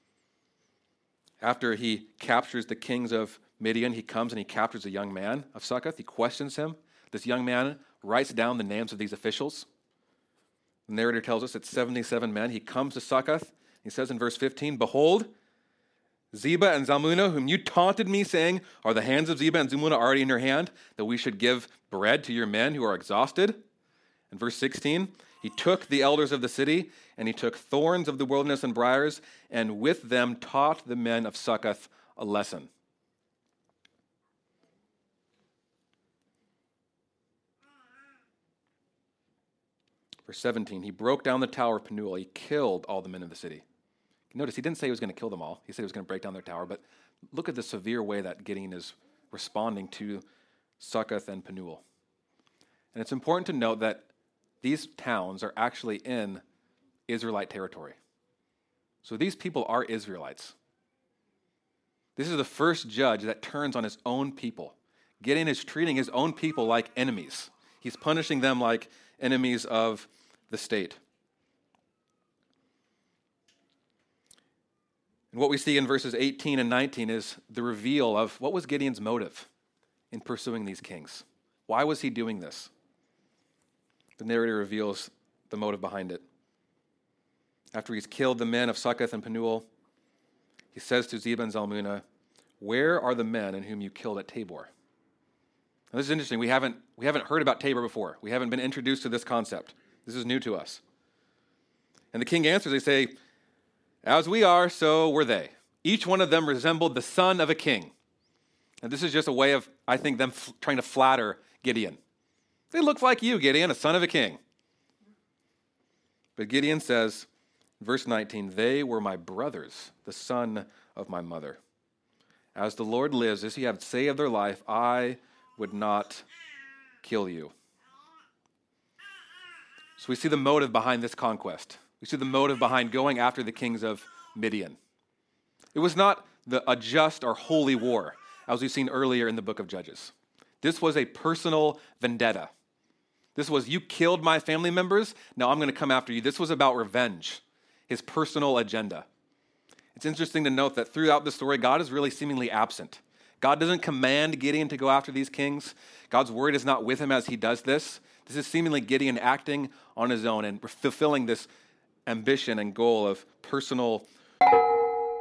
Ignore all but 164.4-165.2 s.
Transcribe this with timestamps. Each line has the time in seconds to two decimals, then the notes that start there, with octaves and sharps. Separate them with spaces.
164.41 F#5
164.47 G#5
164.52 A#4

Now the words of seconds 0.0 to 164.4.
After he captures the kings of Midian, he comes and he captures a young man of Succoth. He questions him. This young man writes down the names of these officials. The narrator tells us it's 77 men. He comes to Succoth. He says in verse 15, Behold, Zebah and Zalmunna, whom you taunted me, saying, Are the hands of Zebah and Zalmunna already in your hand, that we should give bread to your men who are exhausted? In verse 16, he took the elders of the city, and he took thorns of the wilderness and briars, and with them taught the men of Succoth a lesson. Verse 17, he broke down the tower of Penuel. He killed all the men of the city. Notice he didn't say he was going to kill them all. He said he was going to break down their tower. But look at the severe way that Gideon is responding to Succoth and Penuel. And it's important to note that these towns are actually in Israelite territory. So these people are Israelites. This is the first judge that turns on his own people. Gideon is treating his own people like enemies. He's punishing them like enemies of the state. And what we see in verses 18 and 19 is the reveal of what was Gideon's motive in pursuing these kings. Why was he doing this? The narrator reveals the motive behind it. After he's killed the men of Succoth and Penuel, he says to Zebah and Zalmunna, Where are the men in whom you killed at Tabor? Now, this is interesting. We haven't, we haven't heard about Tabor before. We haven't been introduced to this concept. This is new to us. And the king answers, they say, As we are, so were they. Each one of them resembled the son of a king. And this is just a way of, I think, them f- trying to flatter Gideon. They look like you, Gideon, a son of a king. But Gideon says, verse 19, They were my brothers, the son of my mother. As the Lord lives, as he had saved their life, I would not kill you. So we see the motive behind this conquest. We see the motive behind going after the kings of Midian. It was not the, a just or holy war, as we've seen earlier in the book of Judges. This was a personal vendetta. This was, you killed my family members, now I'm going to come after you. This was about revenge, his personal agenda. It's interesting to note that throughout the story, God is really seemingly absent. God doesn't command Gideon to go after these kings. God's word is not with him as he does this. This is seemingly Gideon acting on his own and fulfilling this ambition and goal of personal